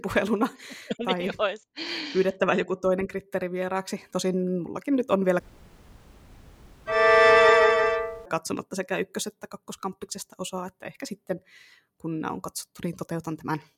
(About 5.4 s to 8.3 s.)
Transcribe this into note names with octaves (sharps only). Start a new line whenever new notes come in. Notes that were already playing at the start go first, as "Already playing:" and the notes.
A4 A#4 E5 D6 G6 A6